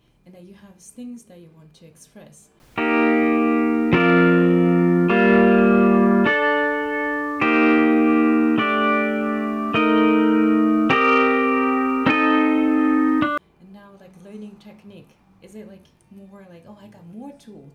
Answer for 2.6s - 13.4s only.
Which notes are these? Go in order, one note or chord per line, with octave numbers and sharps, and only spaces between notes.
A#3 D#4 G4
F3 C4 F4 A#4 D5
G3 A#3 F4
D4 A4 D5
A#3 D#4 G4 C5
A3 D4 G4 D5
A3 D#4 A#4 D#5
C4 G4 A#4 D#5
C4 D#4 A4 D#5
D4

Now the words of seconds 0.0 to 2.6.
and that you have things that you want to express,